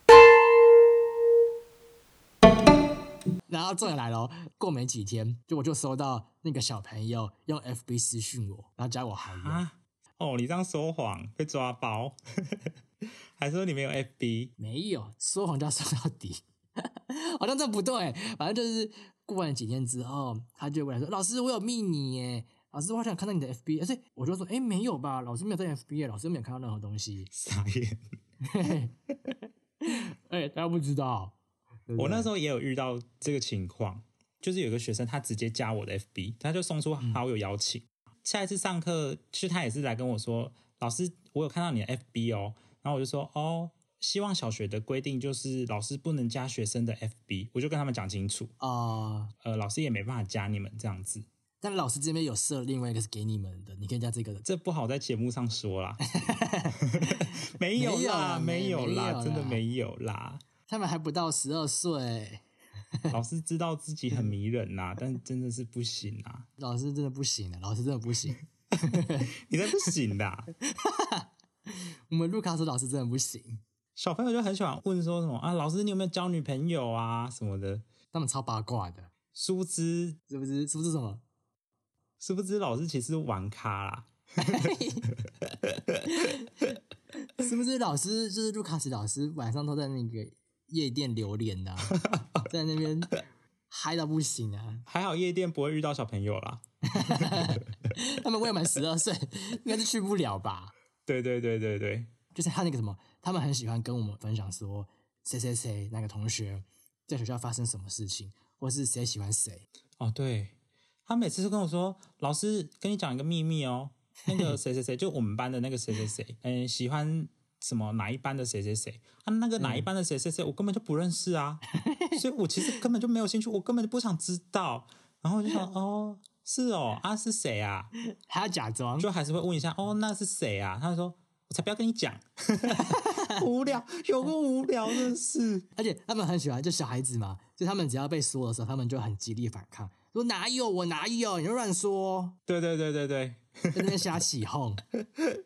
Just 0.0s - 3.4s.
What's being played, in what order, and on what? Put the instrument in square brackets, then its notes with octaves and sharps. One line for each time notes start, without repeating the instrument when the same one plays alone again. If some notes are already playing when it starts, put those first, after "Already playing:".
[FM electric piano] A#4 [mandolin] A5 B5 C6
[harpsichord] A3
D4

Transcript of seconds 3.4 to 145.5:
然后重点来了哦，过没几天，就我就收到那个小朋友用 FB 私讯我，然后加我好友。啊，哦，你这样说谎被抓包，还说你没有 FB，没有说谎就要说到底。好像这不对，反正就是 过完几天之后，他就过来说：“老师，我有密你耶，老师，我好想看到你的 FB。”所以我就说：“哎，没有吧，老师没有在 FB，老师没有看到任何东西。”傻眼。哎，大家不知道，我那时候也有遇到这个情况，就是有个学生他直接加我的 FB，他就送出好友邀请。下一次上课，其实他也是来跟我说：“老师，我有看到你的 FB 哦。”然后我就说：“哦。”希望小学的规定就是老师不能加学生的 FB，我就跟他们讲清楚啊，呃，老师也没办法加你们这样子。但老师这边有设另外一个是给你们的，你可以加这个的，这不好在节目上说啦。没有啦，没有啦，真的没有啦。他们还不到十二岁，老师知道自己很迷人呐，但真的是不行啊。老师真的不行啊，老师真的不行，你才不行的。我们卢卡斯老师真的不行。小朋友就很喜欢问说什么啊，老师你有没有交女朋友啊什么的，他们超八卦的。殊不知，是不是？是不是什么？殊不知老师其实玩咖啦。是不是老师就是卢卡斯老师晚上都在那个夜店流连呐，在那边嗨到不行啊！还好夜店不会遇到小朋友啦。他们未满十二岁，应该是去不了吧？对对对对对。就是他那个什么，他们很喜欢跟我们分享说谁谁谁那个同学在学校发生什么事情，或是谁喜欢谁。哦，对，他每次都跟我说，老师跟你讲一个秘密哦，那个 谁谁谁就我们班的那个谁谁谁，嗯，喜欢什么哪一班的谁谁谁，啊，那个哪一班的谁谁谁，我根本就不认识啊，所以我其实根本就没有兴趣，我根本就不想知道。然后我就想， 哦，是哦，啊是谁啊？还要假装，就还是会问一下，哦，那是谁啊？他说。我才不要跟你讲，无聊，有个无聊的事。而且他们很喜欢，就小孩子嘛，就他们只要被说的时候，他们就很极力反抗，说哪有我哪有，你就乱说。对对对对对，在那边瞎起哄。